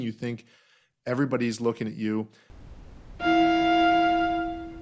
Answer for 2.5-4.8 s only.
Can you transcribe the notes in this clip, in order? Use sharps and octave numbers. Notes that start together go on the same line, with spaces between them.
E4 F5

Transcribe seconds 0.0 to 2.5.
you think everybody's looking at you